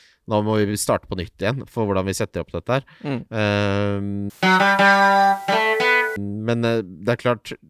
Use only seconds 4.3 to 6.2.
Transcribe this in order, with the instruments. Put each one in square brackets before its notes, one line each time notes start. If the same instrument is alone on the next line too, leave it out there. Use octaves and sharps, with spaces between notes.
[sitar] F#3
G3
G3
G3
A3
B3